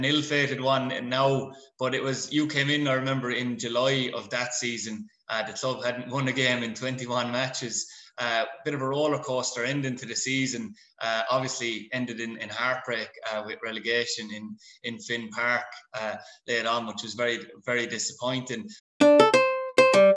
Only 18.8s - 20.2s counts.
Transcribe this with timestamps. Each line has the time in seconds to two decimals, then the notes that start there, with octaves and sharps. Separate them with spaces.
19.01 D4
19.20 A4
19.34 C5
19.78 C5
19.93 G3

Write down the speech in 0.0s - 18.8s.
ill-fated one now. But it was you came in, I remember, in July of that season. Uh, the club hadn't won a game in 21 matches a uh, bit of a roller coaster ending to the season. Uh, obviously, ended in, in heartbreak uh, with relegation in in Finn Park uh, later on, which was very very disappointing.